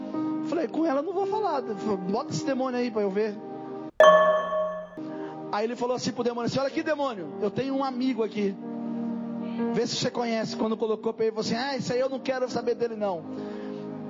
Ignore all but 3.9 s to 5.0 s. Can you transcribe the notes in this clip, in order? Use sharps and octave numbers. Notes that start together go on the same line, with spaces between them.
D#5 C#6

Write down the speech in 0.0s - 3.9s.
falei: Com ela não vou falar. Bota esse demônio aí para eu ver.